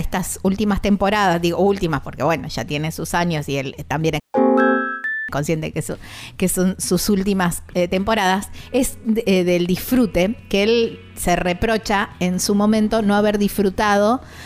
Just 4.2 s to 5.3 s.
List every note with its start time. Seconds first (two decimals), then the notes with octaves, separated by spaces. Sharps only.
4.34 A#3 C4 G4 A4 C5 G#5
4.57 E6 G6 G#6
5.04 A6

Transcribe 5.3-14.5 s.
consciente que, que son sus últimas temporadas, es del disfrute que él se reprocha en su momento no haber disfrutado